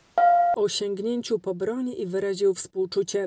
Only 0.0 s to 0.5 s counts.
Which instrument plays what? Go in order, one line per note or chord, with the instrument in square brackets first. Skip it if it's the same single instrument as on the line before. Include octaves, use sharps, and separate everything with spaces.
[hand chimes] F5